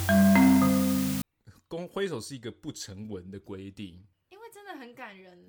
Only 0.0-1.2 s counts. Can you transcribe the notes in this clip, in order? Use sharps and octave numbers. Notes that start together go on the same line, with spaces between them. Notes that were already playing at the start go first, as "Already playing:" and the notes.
Already playing: F#2
G3
C4
D3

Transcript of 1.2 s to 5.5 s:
公挥手是一个不成文的规定，因为真的很感人。